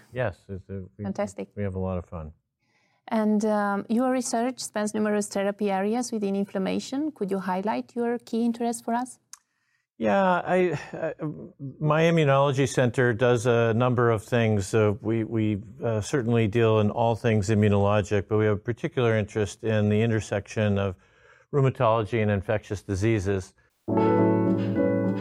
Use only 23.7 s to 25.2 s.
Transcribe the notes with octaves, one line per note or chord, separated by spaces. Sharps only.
A2 F#3 A3 C#4 E4
A4
B4
A2 F#3 A3 C#4 E4
A2 G3 C#4
A2 G3 C#4 B4
G3 D4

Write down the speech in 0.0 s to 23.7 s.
Yes, a, we, fantastic. We have a lot of fun. And um, your research spans numerous therapy areas within inflammation. Could you highlight your key interests for us? Yeah, I, my immunology center does a number of things. Uh, we we uh, certainly deal in all things immunologic, but we have a particular interest in the intersection of rheumatology and infectious diseases.